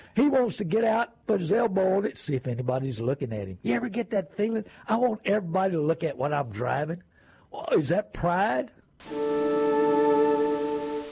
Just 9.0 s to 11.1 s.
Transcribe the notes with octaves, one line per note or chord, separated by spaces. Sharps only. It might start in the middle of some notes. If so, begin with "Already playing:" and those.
D4 A4